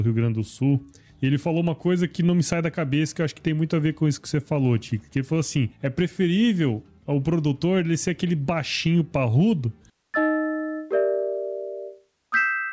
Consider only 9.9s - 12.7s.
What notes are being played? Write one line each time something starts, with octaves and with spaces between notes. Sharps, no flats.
D#4 D#5 E6 A6
G4 A#4 D5 E5
D#6 E6 G6 B6 C7 E7